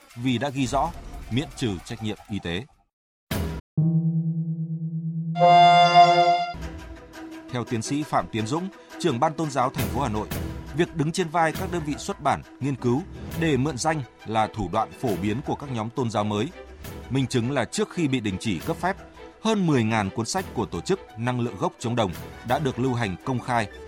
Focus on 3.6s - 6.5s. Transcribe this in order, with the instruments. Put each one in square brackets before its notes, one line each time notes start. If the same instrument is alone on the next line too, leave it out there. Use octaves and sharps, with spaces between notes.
[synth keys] D#3 E3
[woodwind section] F3 [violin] F5